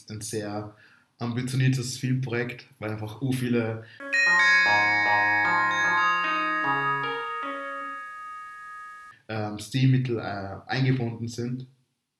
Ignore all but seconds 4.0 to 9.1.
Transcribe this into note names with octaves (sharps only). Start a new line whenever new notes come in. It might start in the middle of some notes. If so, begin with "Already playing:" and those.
Already playing: C#4
A#6 D#7
F3
G#6 C#7
G#2
G#2
F3 A#6
G#6
F3
D#6
D#4
C#3
A#4
C#4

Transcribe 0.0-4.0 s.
ein sehr ambitioniertes Filmprojekt, weil einfach u viele